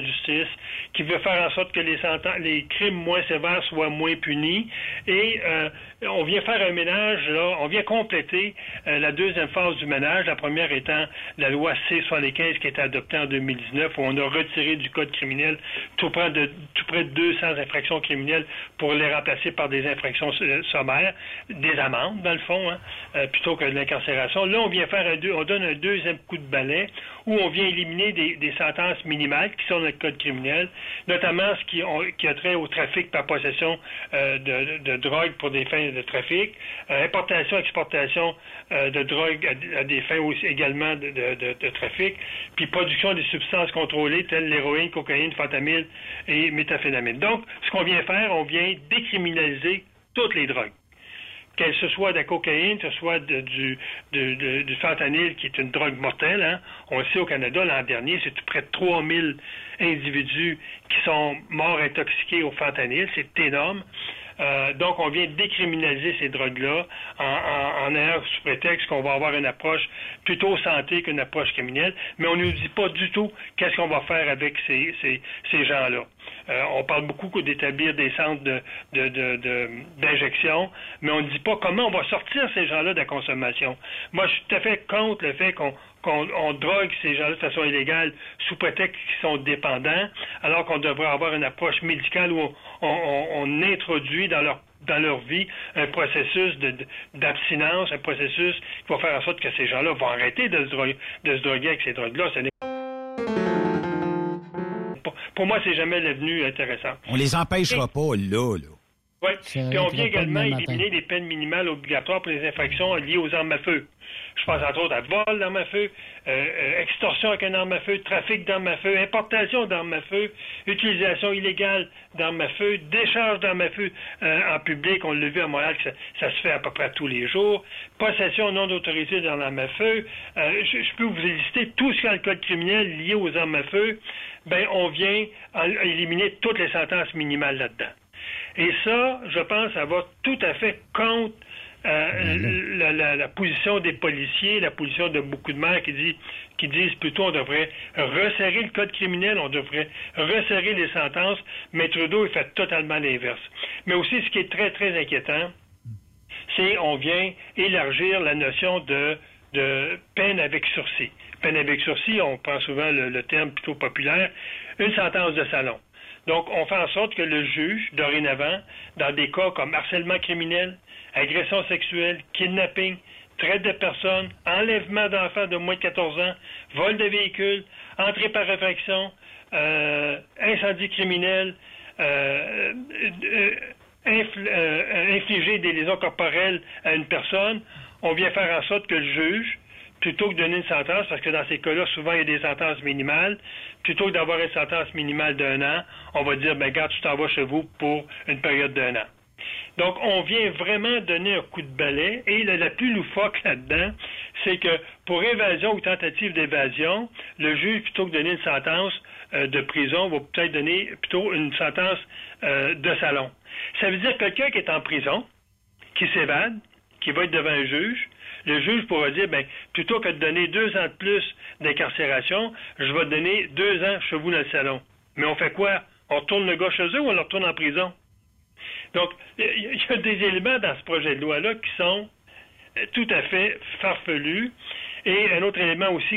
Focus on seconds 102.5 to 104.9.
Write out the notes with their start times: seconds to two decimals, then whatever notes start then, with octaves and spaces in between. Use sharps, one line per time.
102.62 C4
103.18 A#3
103.27 A3
103.36 F#3
103.46 F3
103.55 D#3
103.65 F3
103.74 D#3
103.83 F3
103.92 D#3
104.02 F3
104.54 F3
104.58 F#3
104.72 A3